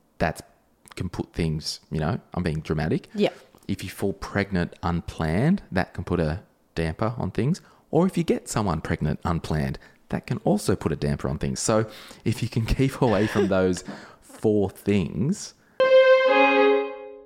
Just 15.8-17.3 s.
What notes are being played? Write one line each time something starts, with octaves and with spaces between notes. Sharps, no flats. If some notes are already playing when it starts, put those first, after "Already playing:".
Already playing: C5
C#4 G#4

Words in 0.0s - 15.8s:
that can put things, you know, I'm being dramatic. Yep. If you fall pregnant unplanned, that can put a damper on things. Or if you get someone pregnant unplanned, that can also put a damper on things. So if you can keep away from those four things